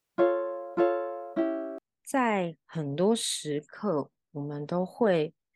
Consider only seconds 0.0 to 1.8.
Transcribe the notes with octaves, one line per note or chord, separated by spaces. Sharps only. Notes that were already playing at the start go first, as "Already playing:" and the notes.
F4 A4 C#5 F5
F4 A4 C#5 F5
C#4 E4 G4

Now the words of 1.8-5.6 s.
在很多时刻，我们都会